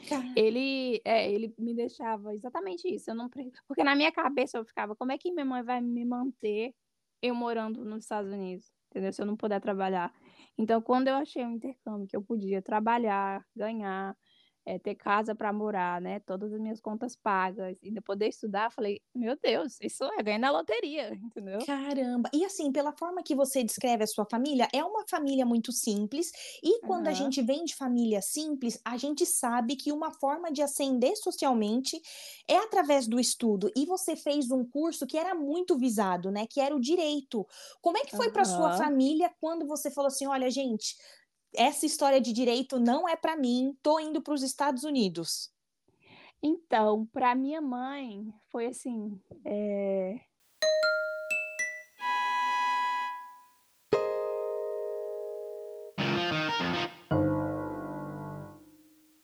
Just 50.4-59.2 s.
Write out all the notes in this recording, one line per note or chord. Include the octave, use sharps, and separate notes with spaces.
D#5
F6
E7
B6
G#5 B5
G#4 A#4 C5 D#5
C#2 A#2
F3
D#3
A#4
F2
F3 D#4
G1 D#4 C5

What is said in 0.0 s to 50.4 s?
Ele, é, ele me deixava exatamente isso. Eu não, porque na minha cabeça eu ficava, como é que minha mãe vai me manter eu morando nos Estados Unidos? Entendeu? Se eu não puder trabalhar. Então, quando eu achei um intercâmbio que eu podia trabalhar, ganhar, é, ter casa para morar, né? Todas as minhas contas pagas ainda poder estudar, falei, meu Deus, isso é ganhar na loteria, entendeu? Caramba! E assim, pela forma que você descreve a sua família, é uma família muito simples, e quando a Aham. gente vem de família simples, a gente sabe que uma forma de ascender socialmente é através do estudo. E você fez um curso que era muito visado, né? Que era o direito. Como é que foi para sua família quando você falou assim: olha, gente, essa história de direito não é para mim, tô indo para os Estados Unidos? Então, para minha mãe, foi assim, é,